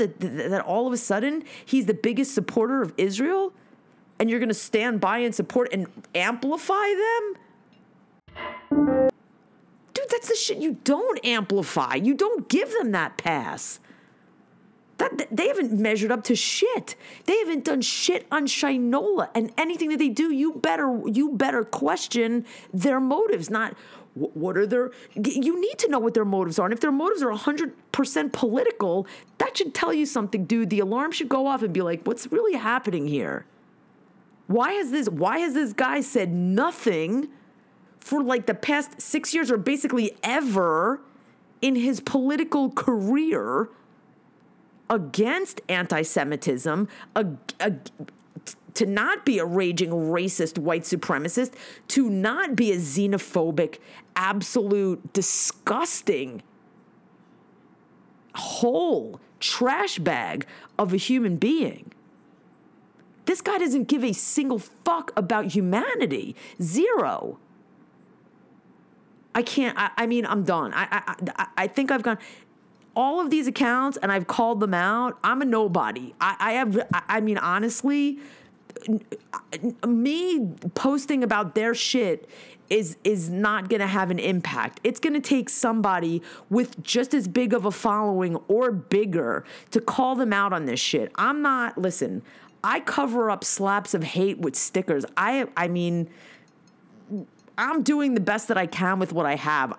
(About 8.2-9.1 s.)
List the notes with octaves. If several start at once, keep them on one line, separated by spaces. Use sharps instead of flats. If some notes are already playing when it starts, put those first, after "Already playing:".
D4
C4